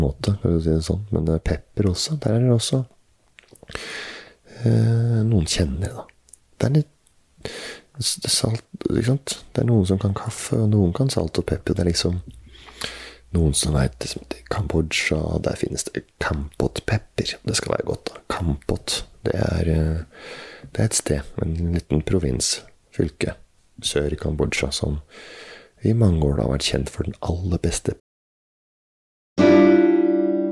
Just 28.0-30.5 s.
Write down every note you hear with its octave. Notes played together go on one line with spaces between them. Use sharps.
G3 D4 E4 F4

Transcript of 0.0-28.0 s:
måte, for å si det sånn. Men det er pepper også. Der er det også eh, Noen kjenner, da. Det er litt salt, ikke sant? Det er noen som kan kaffe, og noen kan salt og pepper. Det er liksom noen som veit Kambodsja. Der finnes det kampotpepper. Det skal være godt, da. Kampot. Det er, eh, det er et sted, en liten provins, fylke, sør i Kambodsja, som i mange år da har vært kjent for den aller beste